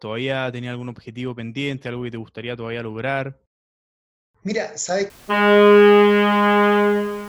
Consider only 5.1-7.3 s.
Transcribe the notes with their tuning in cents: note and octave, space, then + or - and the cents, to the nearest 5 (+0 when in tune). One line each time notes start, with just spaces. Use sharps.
G#3 -15